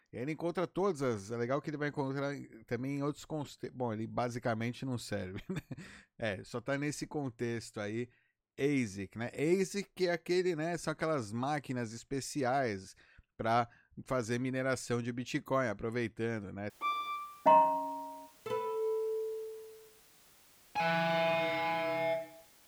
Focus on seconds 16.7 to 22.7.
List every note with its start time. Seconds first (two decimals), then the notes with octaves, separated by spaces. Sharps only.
16.82 D6
17.46 C#4 D#5 A#5 C6
18.46 A4 B4
20.76 E5 G#5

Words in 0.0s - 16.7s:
E ele encontra todas as. É legal que ele vai encontrar também em outros contextos. Bom, ele basicamente não serve, né? É, só tá nesse contexto aí. ASIC, né? ASIC é aquele, né? São aquelas máquinas especiais para fazer mineração de Bitcoin, aproveitando, né?